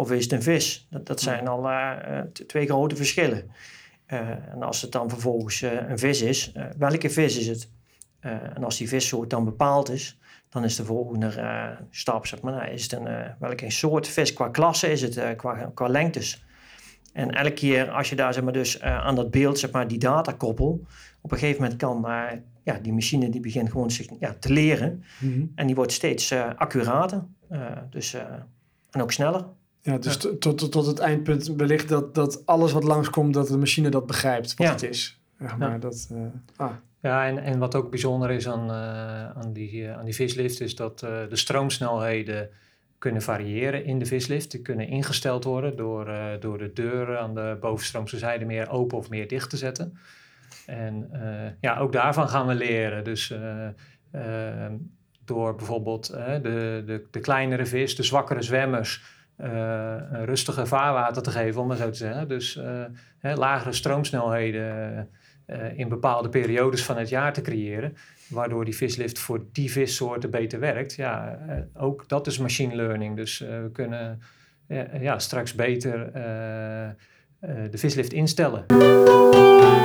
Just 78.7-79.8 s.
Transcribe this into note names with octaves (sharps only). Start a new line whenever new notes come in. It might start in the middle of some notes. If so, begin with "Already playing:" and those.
Already playing: B2 G3 B3
D5
B4
G4
B2 A3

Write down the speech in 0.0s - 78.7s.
of is het een vis? Dat, dat zijn al uh, twee grote verschillen. en als het dan vervolgens een vis is, welke vis is het? en als die vissoort dan bepaald is, dan is de volgende stap, zeg maar, nou, is het een, welke soort vis qua klasse is het, qua, qua lengtes? En elke keer als je daar zeg maar, dus, aan dat beeld zeg maar, die data koppel, op een gegeven moment kan ja, die machine die begint gewoon zich ja, te leren. Mhm. En die wordt steeds accurater. Eh, dus, eh, en ook sneller. Ja, dus tot, tot, tot het eindpunt wellicht dat, dat alles wat langskomt, dat de machine dat begrijpt wat het is. Ja, maar dat, uh, ah. ja en, en wat ook bijzonder is aan, aan, die, aan die vislift, is dat de stroomsnelheden kunnen variëren in de vislift. Die kunnen ingesteld worden door, door de deuren aan de bovenstroomse zijde meer open of meer dicht te zetten. En ja, ook daarvan gaan we leren. Dus door bijvoorbeeld de, de, de kleinere vis, de zwakkere zwemmers, uh, een rustige vaarwater te geven, om maar zo te zeggen. Dus uh, lagere stroomsnelheden uh, in bepaalde periodes van het jaar te creëren, waardoor die vislift voor die vissoorten beter werkt. Ja, ook dat is machine learning. Dus we kunnen ja, straks beter de vislift instellen